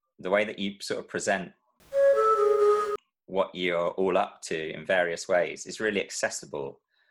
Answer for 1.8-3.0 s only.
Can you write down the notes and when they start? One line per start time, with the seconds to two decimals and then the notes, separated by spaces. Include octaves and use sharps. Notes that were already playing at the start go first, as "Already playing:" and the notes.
1.93 C#5
2.15 A4
2.37 G#4
2.59 G#4